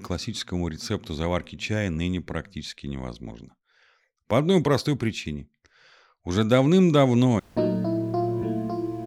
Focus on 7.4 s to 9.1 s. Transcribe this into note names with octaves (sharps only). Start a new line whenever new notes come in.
A#2 F#3 A3 D#4
E4
F4
A#2 F#3 A3
F4